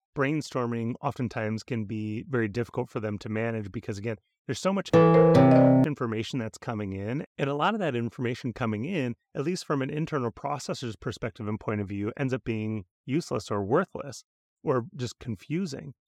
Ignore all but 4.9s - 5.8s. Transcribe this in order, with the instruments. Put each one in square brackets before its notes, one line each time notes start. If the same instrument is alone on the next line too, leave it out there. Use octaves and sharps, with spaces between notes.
[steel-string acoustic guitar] E3 [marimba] A4 B4
[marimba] A#4 C5
[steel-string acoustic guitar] C3 [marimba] B4 C#5
[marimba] D#5
C5 D5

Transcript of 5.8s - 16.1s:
information that's coming in. And a lot of that information coming in, at least from an internal processor's perspective and point of view, ends up being useless or worthless or just confusing.